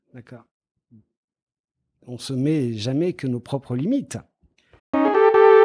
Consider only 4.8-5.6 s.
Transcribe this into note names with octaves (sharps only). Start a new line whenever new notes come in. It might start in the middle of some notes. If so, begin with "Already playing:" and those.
C#4 D#4
G#4
G4 A4
G4 A4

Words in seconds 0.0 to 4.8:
D'accord? On se met jamais que nos propres limites.